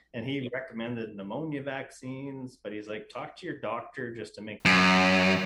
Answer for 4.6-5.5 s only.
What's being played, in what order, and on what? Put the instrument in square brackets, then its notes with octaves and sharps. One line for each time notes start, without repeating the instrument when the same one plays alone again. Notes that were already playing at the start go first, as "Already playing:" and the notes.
[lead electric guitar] F#2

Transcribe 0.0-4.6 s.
and he recommended pneumonia vaccines but he's like talk to your doctor just to make